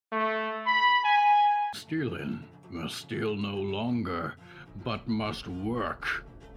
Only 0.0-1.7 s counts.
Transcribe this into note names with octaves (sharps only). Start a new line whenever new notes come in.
A3
B5
G#5